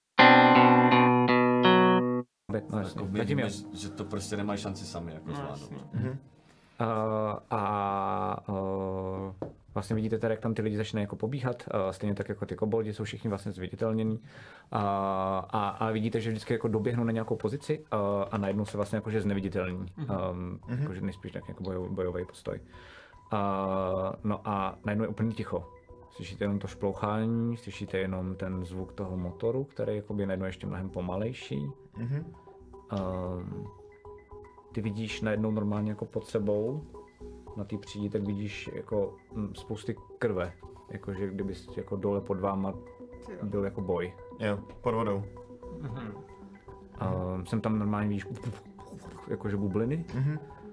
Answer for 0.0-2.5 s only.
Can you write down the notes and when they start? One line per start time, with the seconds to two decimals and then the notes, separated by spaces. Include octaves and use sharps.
0.19 B2 C4 D4
0.56 B2
0.92 B2
1.29 B2
1.65 F#3